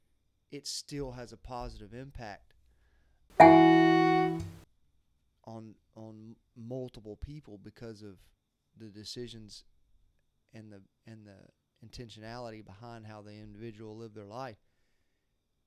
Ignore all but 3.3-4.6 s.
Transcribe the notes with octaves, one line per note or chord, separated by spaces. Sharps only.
E3 E4 F#4 E5 F#5 G#5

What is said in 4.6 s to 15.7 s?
on on multiple people because of the decisions and the and the intentionality behind how the individual live their life.